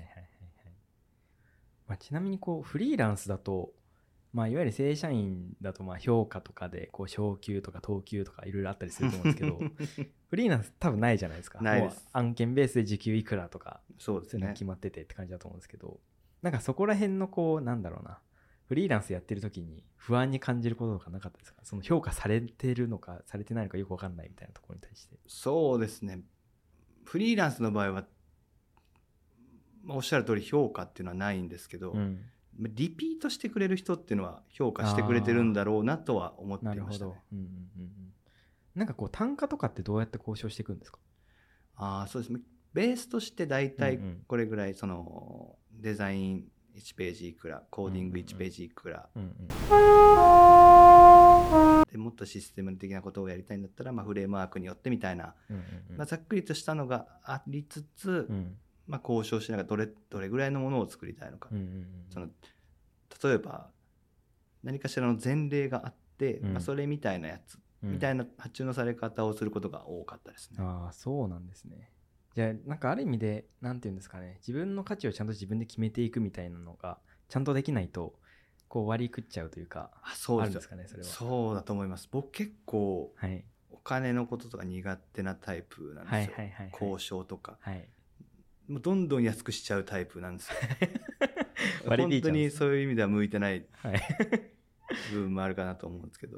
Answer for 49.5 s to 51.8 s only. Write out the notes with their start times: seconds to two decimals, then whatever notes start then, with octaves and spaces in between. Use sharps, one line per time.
49.71 G#4
50.16 F4
51.51 D#4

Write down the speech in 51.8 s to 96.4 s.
でもっとシステム的なことをやりたいんだったら、まあ、フレームワークによってみたいな、うんうんうんまあ、ざっくりとしたのがありつつ、うんまあ、交渉しながらどれ、どれぐらいのものを作りたいのか。うんうんうんその、例えば、何かしらの前例があって、うんまあ、それみたいなやつ、うんみたいな発注のされ方をすることが多かったですね。ああ、そうなんですね。じゃあ、なんかある意味で、なんていうんですかね、自分の価値をちゃんと自分で決めていくみたいなのが、ちゃんとできないと、こう割り食っちゃうというか、あそうですあるんですかね、それは。そうだと思います。僕結構、はい。お金のこととか苦手なタイプなんですよ。はいはいはいはい交渉とか。はい。もうどんどん安くしちゃうタイプなんですよ。本当にそういう意味では向いてないはい。部分もあるかなと思うんですけど。